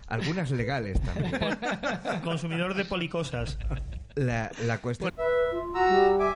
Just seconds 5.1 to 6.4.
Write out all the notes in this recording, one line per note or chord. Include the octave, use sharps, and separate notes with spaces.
B4 E5
F4
F#4 A#5 E6
G3
E5 G#5 D6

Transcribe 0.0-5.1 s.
Algunas legales también. Consumidor de policosas. La, la cuestión.